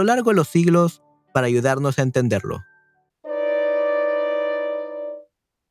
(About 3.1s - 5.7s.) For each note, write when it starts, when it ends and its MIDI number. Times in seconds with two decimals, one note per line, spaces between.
3.26 5.19 63
3.26 5.19 64
3.26 5.19 71
3.26 5.19 73
3.26 5.19 74